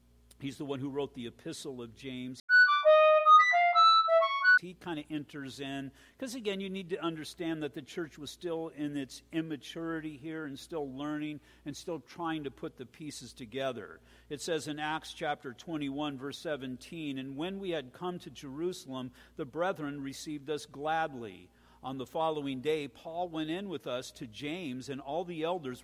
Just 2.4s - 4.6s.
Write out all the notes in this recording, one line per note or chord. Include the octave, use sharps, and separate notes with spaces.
F#6
D6
D#5
D#6
B6
F5
E6
E5
C#6
F#6